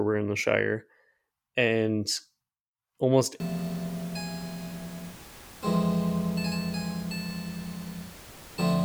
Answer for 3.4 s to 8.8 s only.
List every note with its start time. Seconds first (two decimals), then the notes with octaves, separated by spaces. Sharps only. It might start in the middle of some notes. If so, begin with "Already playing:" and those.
Already playing: E2 C3 F3 A3 A5
4.15 G#5
5.63 F2 E3 G#3 C4
6.37 A5
6.44 G#5
6.52 A5
6.74 G#5
7.11 A5
8.58 F2 D3 A3 C4 A5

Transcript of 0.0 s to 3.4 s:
we're in the Shire. And almost